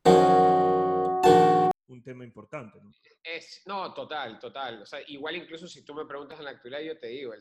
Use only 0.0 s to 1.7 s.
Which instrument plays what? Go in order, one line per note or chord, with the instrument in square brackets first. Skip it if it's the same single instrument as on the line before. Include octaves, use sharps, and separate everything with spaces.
[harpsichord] F#2 D#3 F3 [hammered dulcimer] F#4 D#5 G#5
[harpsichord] A#1 D#3 A5 [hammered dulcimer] F#4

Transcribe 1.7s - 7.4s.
un tema importante, ¿no? Es, no, total, total. O sea, igual incluso si tú me preguntas en la actualidad, yo te digo, el